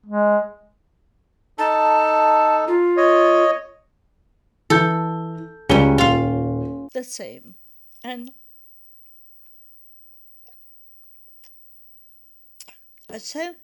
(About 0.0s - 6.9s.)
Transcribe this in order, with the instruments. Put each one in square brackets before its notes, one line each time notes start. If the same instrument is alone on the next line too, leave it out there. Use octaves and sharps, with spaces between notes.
[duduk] G#3
[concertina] D#4 A4 [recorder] A5
[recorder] F4
[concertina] C#5 D#5
[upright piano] E3 G6 [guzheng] A4
[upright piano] C#2 G7 [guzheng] G3 C#4
[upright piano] D#1 [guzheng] F4 F5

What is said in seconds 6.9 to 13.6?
the same, and so